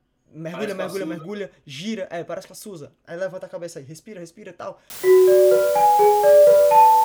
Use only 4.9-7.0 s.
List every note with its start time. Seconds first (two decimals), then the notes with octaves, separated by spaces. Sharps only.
5.03 F#4
5.28 D5
5.51 B4
5.75 G#5
5.99 G#4
6.23 D5
6.47 B4
6.71 A5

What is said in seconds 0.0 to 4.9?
mergulha, Parece mergulha, mergulha, gira, é, parece com a Susan. Aí levanta a cabeça aí, respira, respira e tal.